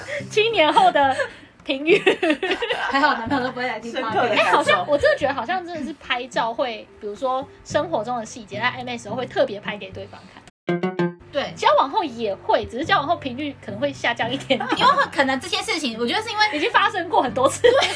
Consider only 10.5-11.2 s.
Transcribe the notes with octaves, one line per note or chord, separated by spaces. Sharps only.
F3
F#3
F3